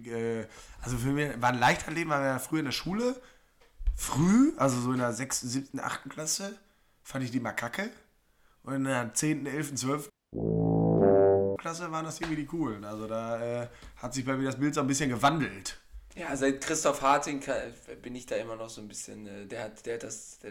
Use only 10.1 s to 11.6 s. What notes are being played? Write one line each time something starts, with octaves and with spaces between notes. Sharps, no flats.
A1
G2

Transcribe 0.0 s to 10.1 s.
Äh, also für mich waren Leichtathleten, waren wir ja früher in der Schule. Früh, also so in der 6., 7., 8. Klasse, fand ich die mal kacke. Und in der 10., 11., 12.